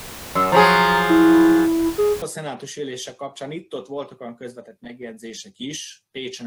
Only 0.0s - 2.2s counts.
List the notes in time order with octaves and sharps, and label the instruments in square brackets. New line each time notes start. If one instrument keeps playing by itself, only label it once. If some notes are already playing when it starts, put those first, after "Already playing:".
[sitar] F#2 [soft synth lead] E6
[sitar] F3 F#3 G#4 [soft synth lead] A#5
[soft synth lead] E4
G#4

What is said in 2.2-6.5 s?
a szenátus ülése kapcsán itt-ott voltak olyan közvetett megjegyzések is, Pécsen